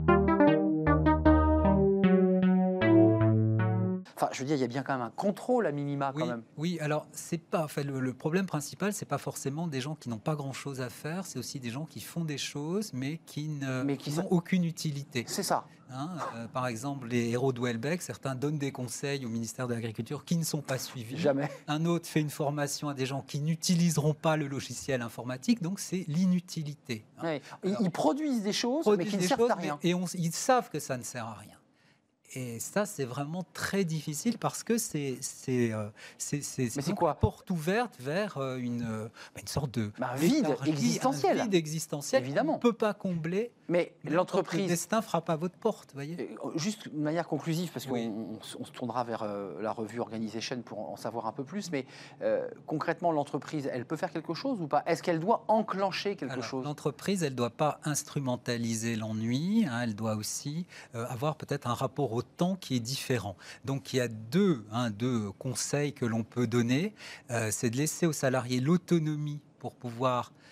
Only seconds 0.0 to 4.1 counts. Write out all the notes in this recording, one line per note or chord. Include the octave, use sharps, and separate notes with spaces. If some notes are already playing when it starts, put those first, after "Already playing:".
Already playing: D#2
G3 F4
E4
D4
D#3 D#4
D#2 D4
D#4
D#2 D#4
G3
F#3
F#3
A2 E4
A2
F#3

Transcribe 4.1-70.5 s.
Enfin, je veux dire, il y a bien quand même un contrôle à minima oui, quand même. Oui, alors c'est pas, enfin, le, le problème principal, c'est pas forcément des gens qui n'ont pas grand-chose à faire, c'est aussi des gens qui font des choses choses, mais qui n'ont aucune utilité. C'est ça. Hein, euh, par exemple, les héros de Welbeck, certains donnent des conseils au ministère de l'Agriculture qui ne sont pas suivis. Jamais. Un autre fait une formation à des gens qui n'utiliseront pas le logiciel informatique, donc c'est l'inutilité. Hein. ils produisent des choses, mais qui ne servent à rien. et ils savent que ça ne sert à rien. Et ça, c'est vraiment très difficile parce que c'est c'est euh, c'est une porte ouverte vers euh, une, euh, une sorte de bah, vide existentiel. Un vide existentiel. Évidemment. On ne peut pas combler. Mais l'entreprise. Le destin frappe à votre porte, voyez. Juste de manière conclusive, parce qu'on on, se tournera vers la revue Organization pour en savoir un peu plus. Mais concrètement, l'entreprise, elle peut faire quelque chose ou pas? Est-ce qu'elle doit enclencher quelque chose? L'entreprise, elle ne doit pas instrumentaliser l'ennui. Hein, elle doit aussi avoir peut-être un rapport au temps qui est différent. Donc il y a deux, hein, deux conseils que l'on peut donner. Euh, c'est de laisser aux salariés l'autonomie pour pouvoir